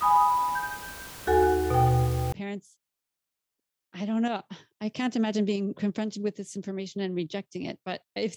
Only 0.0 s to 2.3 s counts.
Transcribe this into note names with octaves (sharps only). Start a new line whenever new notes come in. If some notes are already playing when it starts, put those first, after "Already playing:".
G#5 B5 D#6
G6
D#2 F#4 A4 F#5 G#5
B2 G5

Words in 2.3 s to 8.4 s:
parents, I don't know. I can't imagine being confronted with this information and rejecting it. But if